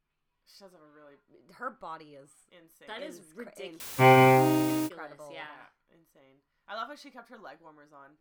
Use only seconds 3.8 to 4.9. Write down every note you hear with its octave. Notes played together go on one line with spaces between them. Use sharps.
C3 C4
D#4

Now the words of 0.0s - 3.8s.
She does have a really Her body is insane. That is It's ridiculous.